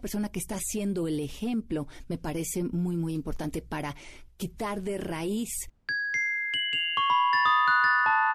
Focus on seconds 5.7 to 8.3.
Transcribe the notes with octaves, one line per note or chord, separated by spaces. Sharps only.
G#6
C7
F#7
F7
C#6
B5
A6
D#6
F#6
A6
A5